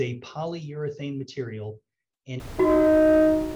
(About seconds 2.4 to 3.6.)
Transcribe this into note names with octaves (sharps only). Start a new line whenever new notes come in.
D#4 F#4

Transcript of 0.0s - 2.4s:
a polyurethane material and